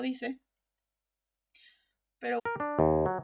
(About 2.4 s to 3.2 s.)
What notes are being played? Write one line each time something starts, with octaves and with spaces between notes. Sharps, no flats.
A#4
D4
D#2
F#3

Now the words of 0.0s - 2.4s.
dice. Pero